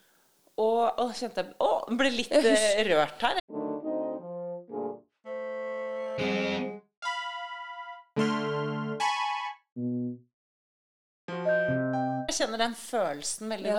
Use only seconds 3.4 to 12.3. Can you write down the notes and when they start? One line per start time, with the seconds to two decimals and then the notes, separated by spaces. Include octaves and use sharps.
3.51 D3 D#3 F#3 A3
3.82 D2 C4 D#4
4.19 F3
4.70 D2 G2 A#2 A#3 G#4
5.25 A3 C5
6.18 F3 G3 G#3 C4 F#5
7.02 F5 B5
8.16 D3 A3 C6 F6
9.00 G#5 A5 B5 C#6
9.76 B2
11.28 F3 F#4
11.45 D#5 G6
11.68 C3
11.93 G5